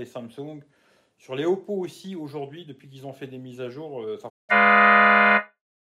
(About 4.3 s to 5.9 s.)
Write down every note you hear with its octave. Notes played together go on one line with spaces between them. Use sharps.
G#3 B4 D5 D#5 F5